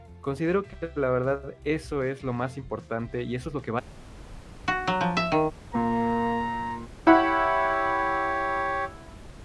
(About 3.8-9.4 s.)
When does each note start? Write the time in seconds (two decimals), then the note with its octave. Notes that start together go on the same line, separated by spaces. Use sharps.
4.68 F#4
4.87 F#3
5.01 F3
5.17 E5
5.32 D#3
5.75 A#2 A#3 A#5
7.07 E4 G4 C#5 F#5 B5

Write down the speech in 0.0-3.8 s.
considero que la verdad eso es lo más importante y eso es lo que va